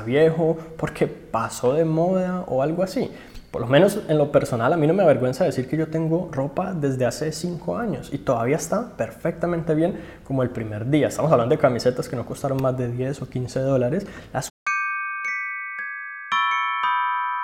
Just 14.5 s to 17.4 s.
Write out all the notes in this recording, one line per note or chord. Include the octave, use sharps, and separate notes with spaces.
D6 G6 C#7 D#7
B6 C#7
G#6
B5 C#6 E6 A6 D7 G7
C#7
B5 D#6 G6